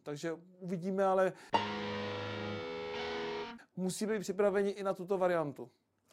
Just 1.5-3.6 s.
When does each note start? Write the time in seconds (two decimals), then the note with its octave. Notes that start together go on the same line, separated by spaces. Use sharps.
1.54 G#2 G#4 B4 A#5
2.95 A#3 F#5